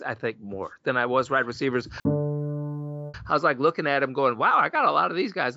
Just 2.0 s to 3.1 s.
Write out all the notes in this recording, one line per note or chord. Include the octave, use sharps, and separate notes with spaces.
D3 D4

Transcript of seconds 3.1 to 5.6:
I was like looking at them, going, "Wow, I got a lot of these guys